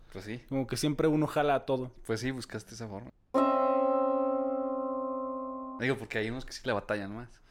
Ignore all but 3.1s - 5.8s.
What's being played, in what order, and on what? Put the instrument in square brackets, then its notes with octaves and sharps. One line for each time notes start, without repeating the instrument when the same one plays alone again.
[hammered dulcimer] C4 C#4 D#5 E5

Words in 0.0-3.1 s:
Pues sí. Como que siempre uno jala a todo. Pues sí, buscaste esa forma.